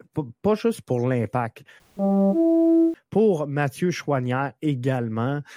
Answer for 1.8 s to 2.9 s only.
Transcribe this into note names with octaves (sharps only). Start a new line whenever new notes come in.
G3
E4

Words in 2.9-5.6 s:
pour Mathieu Chouanière également.